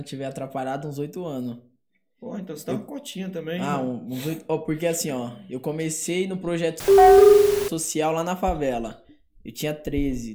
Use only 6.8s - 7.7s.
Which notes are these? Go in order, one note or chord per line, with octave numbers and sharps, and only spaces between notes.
G4
F#5
G4
G#4